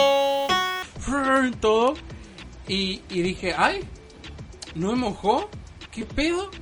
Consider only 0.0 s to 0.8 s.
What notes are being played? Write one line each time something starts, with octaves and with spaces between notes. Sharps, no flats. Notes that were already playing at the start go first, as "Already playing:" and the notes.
Already playing: C#4
F#4